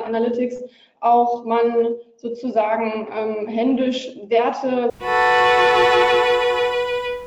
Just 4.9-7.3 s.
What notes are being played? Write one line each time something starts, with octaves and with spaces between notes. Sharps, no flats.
F#4 A4 B4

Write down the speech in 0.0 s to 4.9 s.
Analytics auch man sozusagen ähm, händisch Werte